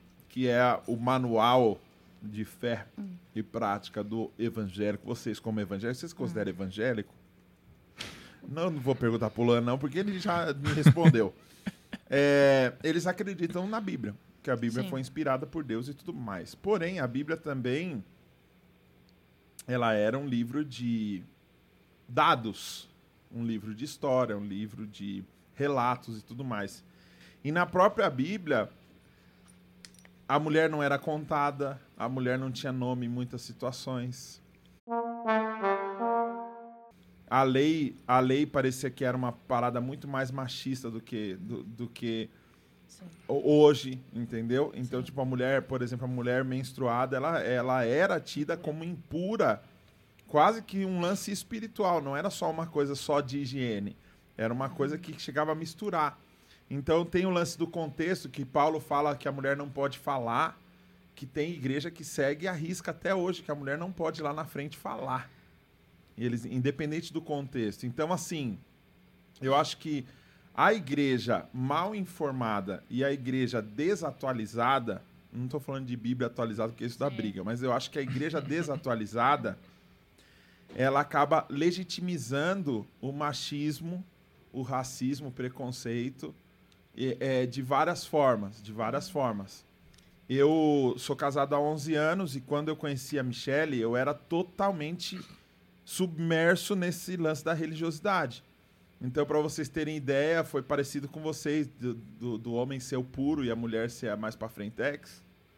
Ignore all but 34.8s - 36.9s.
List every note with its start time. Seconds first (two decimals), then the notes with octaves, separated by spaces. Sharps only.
34.89 A#3
35.26 A3
35.62 G3
36.00 A#3